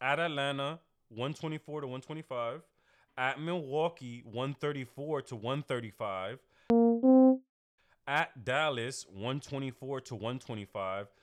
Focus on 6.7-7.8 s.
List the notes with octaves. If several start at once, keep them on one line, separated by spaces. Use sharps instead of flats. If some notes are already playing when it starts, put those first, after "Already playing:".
Already playing: A#3
C4